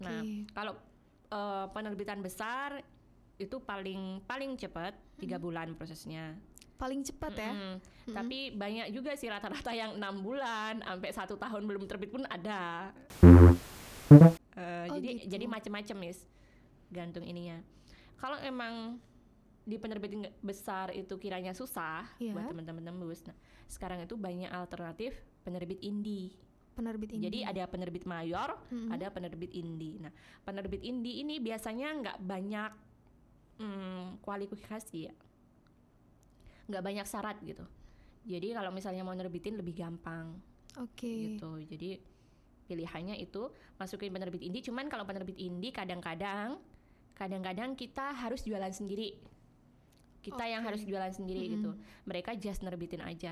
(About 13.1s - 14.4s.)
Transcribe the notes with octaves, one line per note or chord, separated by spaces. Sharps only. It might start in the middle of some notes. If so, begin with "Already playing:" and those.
F2
D3
E3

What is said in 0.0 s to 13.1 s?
Nah, kalau eh, penerbitan besar itu paling paling cepat tiga bulan prosesnya. Paling cepat ya. Mm, Tapi banyak juga sih rata-rata yang enam bulan sampai satu tahun belum terbit pun ada.